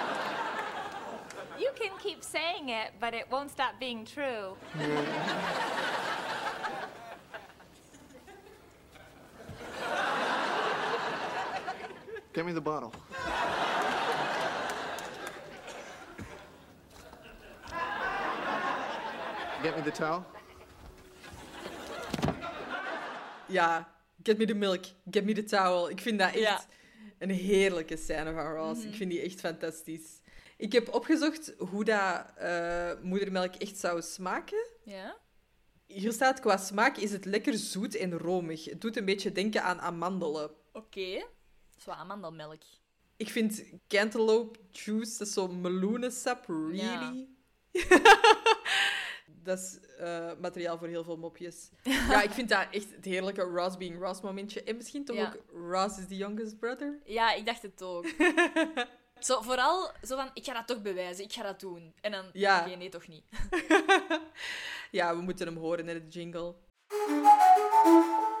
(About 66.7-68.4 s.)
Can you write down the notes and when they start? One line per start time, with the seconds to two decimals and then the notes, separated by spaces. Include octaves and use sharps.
66.92 G#4
67.07 D4
67.23 G#5
67.39 F#5
67.56 G#4
67.71 A5
67.84 E4
68.01 A5
68.20 A4